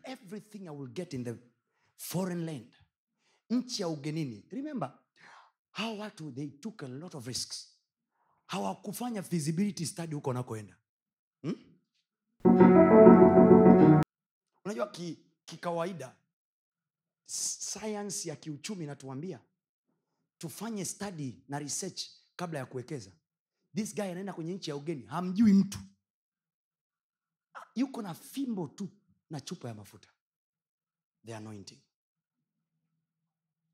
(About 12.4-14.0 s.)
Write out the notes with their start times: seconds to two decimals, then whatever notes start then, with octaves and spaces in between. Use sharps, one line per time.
12.45 F#3
12.60 F#3
12.75 E4
12.91 A3
13.06 F#3
13.21 F#3
13.36 F#3
13.50 F#3
13.65 F#3
13.81 D#3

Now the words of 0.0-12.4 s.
everything i will get in the foreign land nchi ya ugenini. Remember hawa watu they took a lot of risks. Hawakufanya feasibility study huko wanakoenda. Hmm?